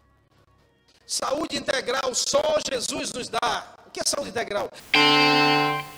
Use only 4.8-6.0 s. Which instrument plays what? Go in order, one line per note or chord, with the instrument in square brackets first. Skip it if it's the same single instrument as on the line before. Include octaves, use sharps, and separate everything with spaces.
[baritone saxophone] D3 [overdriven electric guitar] G5 C6